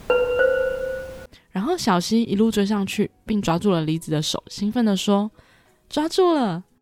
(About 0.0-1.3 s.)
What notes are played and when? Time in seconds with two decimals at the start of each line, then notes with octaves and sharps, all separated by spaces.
0.10 B4
0.39 C5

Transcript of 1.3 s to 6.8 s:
然后小西一路追上去，并抓住了梨子的手，兴奋地说：“抓住了！